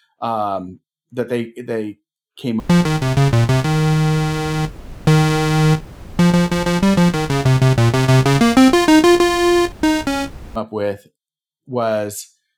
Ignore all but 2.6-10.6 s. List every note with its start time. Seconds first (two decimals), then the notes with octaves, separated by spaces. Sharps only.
2.70 F3
2.85 D#3
3.02 C3
3.17 C#3
3.33 A#2
3.49 C3
3.64 D#3
5.07 D#3
6.19 F3
6.34 F3
6.51 F3
6.66 F3
6.83 G3
6.97 F3
7.14 D#3
7.30 C#3
7.45 C3
7.61 C3
7.78 A#2
7.94 C3
8.09 C3
8.26 C#3
8.41 A#3
8.57 C4
8.73 F4
8.88 D#4
9.04 F4
9.20 F4
9.83 D#4
10.07 C#4